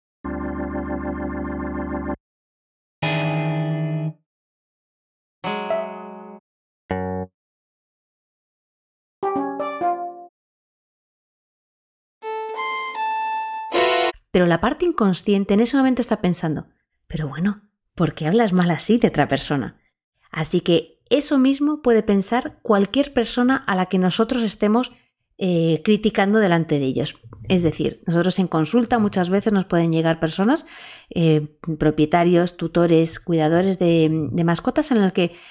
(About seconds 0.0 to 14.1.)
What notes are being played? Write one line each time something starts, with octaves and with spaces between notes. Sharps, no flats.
D2 G3 C4 D4 F4
D#3 E3 D4 E4 G#4
F#3 G#3
E5
F#2
G4
C#4
D5
F4
A4
C6
A5
F4 F#4 A4 B4 E5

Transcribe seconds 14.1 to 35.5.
pero la parte inconsciente en ese momento está pensando, pero bueno, ¿por qué hablas mal así de otra persona? Así que eso mismo puede pensar cualquier persona a la que nosotros estemos eh, criticando delante de ellos. Es decir, nosotros en consulta muchas veces nos pueden llegar personas, eh, propietarios, tutores, cuidadores de, mascotas, en el que